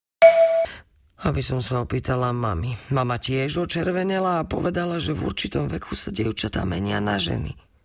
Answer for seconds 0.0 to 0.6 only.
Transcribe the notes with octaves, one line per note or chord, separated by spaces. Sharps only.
E5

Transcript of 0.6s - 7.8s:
aby som sa opýtala mami. Mama tiež očervenela a povedala, že v určitom veku sa dievčatá menia na ženy.